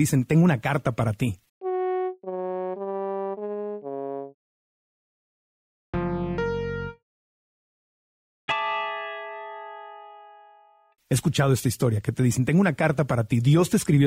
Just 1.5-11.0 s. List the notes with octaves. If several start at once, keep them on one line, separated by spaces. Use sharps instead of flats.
F#4
F#3
G3
G#3
C#3
F#1 F3
A#4
G#4 E5 A5 D6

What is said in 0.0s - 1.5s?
dicen, tengo una carta para ti.